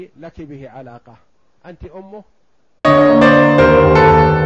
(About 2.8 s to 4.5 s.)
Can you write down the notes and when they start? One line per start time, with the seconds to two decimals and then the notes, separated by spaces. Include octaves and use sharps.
2.85 D3 C#5 D#5
3.09 A#3
3.21 C5 D5
3.33 A#3
3.58 D#2 A#4 C5
3.84 D#2
3.95 A4 B4
4.09 D#2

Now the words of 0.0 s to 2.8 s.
لك به علاقة. أنت أمه.